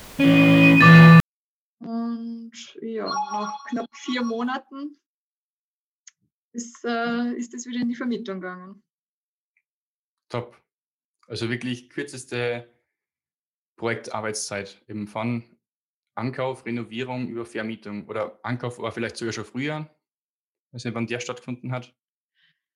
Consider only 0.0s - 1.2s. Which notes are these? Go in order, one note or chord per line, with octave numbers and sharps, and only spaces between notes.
E3 C#4 D#7
A#2 E3 D6 A6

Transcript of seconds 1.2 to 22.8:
Und ja, nach knapp vier Monaten ist, äh, ist es wieder in die Vermietung gegangen. Top. Also wirklich kürzeste Projektarbeitszeit, eben von Ankauf, Renovierung über Vermietung oder Ankauf war vielleicht sogar schon früher. Weiß wann der stattgefunden hat.